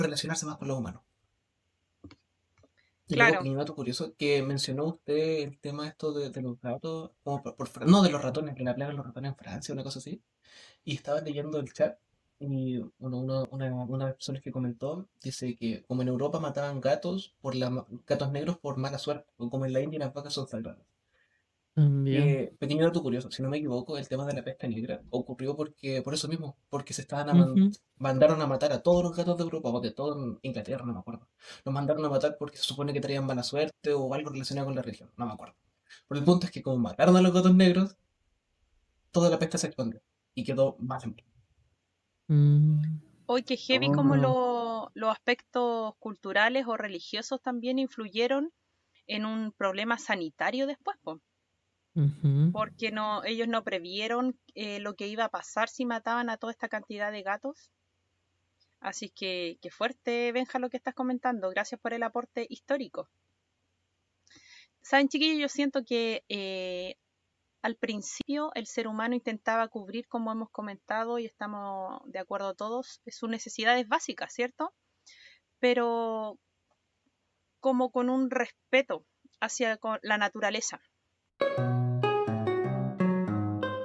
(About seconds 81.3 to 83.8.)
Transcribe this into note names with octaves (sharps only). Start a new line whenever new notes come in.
C#5
B2
G#4
A2
F#4
C2
F#3
G#2
C5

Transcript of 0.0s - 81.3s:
relacionarse más con los humanos. Y luego, Claro. pequeño dato curioso, que mencionó usted el tema esto de, de los gatos, como por, por Fra- no, de los ratones, de la plaga de los ratones en Francia, una cosa así. Y estaba leyendo el chat y uno, uno- una, una de las personas que comentó dice que como en Europa mataban gatos por la, gatos negros por mala suerte, o como en la India las vacas son sagradas. También. Eh, pequeño dato curioso, si no me equivoco, el tema de la peste negra ocurrió porque, por eso mismo, porque se estaban a man- Ujú. mandaron a matar a todos los gatos de Europa, o de todo en Inglaterra, no me acuerdo. Los mandaron a matar porque se supone que traían mala suerte o algo relacionado con la religión, no me acuerdo. Pero el punto es que como mataron a los gatos negros, toda la peste se expandió y quedó más en Mm, Hoy que heavy como Oh. lo- los aspectos culturales o religiosos también influyeron en un problema sanitario después, po, porque no, ellos no previeron eh, lo que iba a pasar si mataban a toda esta cantidad de gatos. Así que, qué fuerte, Benja, lo que estás comentando. Gracias por el aporte histórico. Saben, chiquillos, yo siento que eh, al principio el ser humano intentaba cubrir, como hemos comentado y estamos de acuerdo todos, sus necesidades básicas, ¿cierto? Pero como con un respeto hacia la naturaleza,